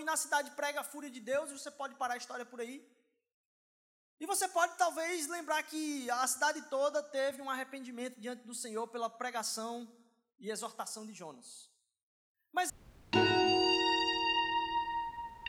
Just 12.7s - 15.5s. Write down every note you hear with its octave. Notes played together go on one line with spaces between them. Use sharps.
E4 F#4 A#4 A#5